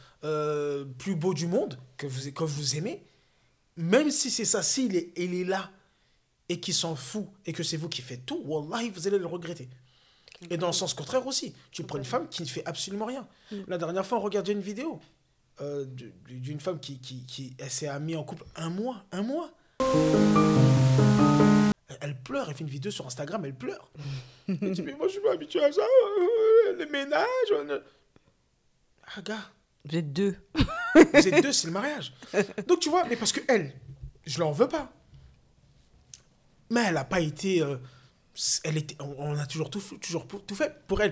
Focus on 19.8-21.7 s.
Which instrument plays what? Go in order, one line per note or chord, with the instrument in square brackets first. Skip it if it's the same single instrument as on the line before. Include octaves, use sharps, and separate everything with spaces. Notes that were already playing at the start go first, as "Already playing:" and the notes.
Already playing: [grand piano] C4 C6
D#3
G#3
D#3 D6
C3
C3
G#3
D3 D#6
G#3